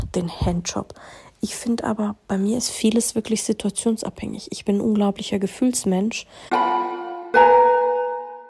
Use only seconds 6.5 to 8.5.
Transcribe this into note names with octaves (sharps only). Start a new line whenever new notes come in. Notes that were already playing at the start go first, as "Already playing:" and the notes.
F4 G5 B5
B4 G#5 A#5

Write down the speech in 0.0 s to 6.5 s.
den Handjob. Ich finde aber, bei mir ist vieles wirklich situationsabhängig. Ich bin ein unglaublicher Gefühlsmensch